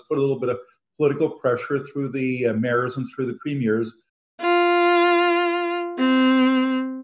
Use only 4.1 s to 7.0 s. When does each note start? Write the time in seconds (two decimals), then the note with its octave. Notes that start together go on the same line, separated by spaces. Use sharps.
4.41 F4
5.99 C4